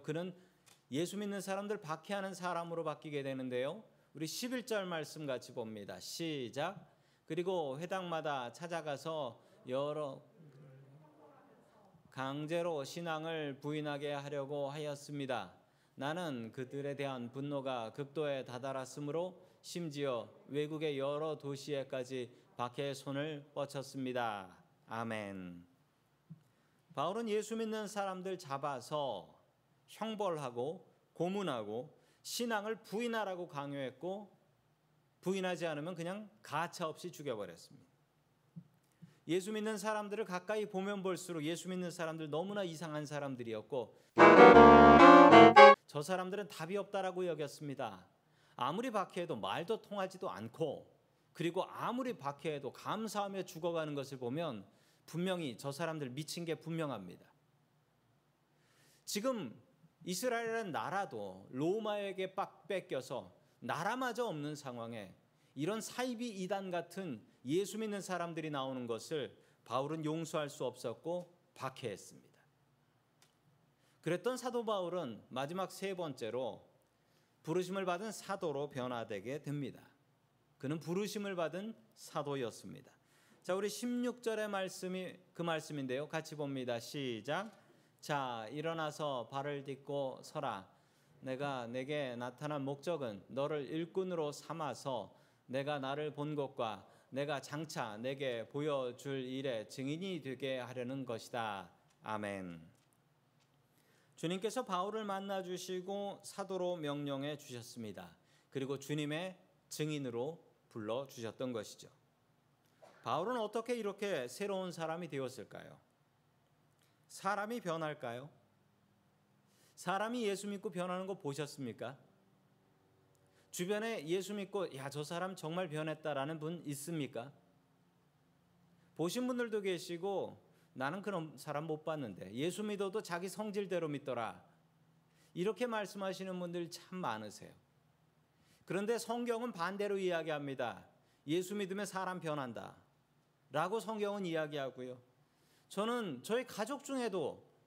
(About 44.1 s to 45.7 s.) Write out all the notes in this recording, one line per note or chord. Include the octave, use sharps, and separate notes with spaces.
A#2 E3 G#3
E3 F#3 G3 A#3 B3 D4
D2 A#3
F3 C#4 D4
A2 D#3 E3 A3 A#3 F#4
G#3 G4 G#4 C#5